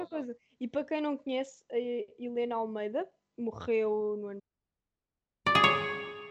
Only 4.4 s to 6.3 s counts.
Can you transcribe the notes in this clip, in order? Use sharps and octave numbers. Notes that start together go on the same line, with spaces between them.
D5
G#4
C#5